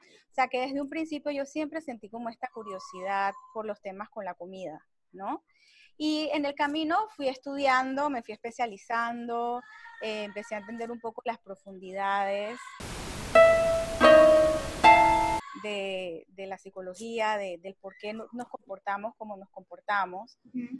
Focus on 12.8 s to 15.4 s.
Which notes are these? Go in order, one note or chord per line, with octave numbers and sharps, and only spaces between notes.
E5
D#4 E4 C#5 D#5
E4 F5 A5 A#5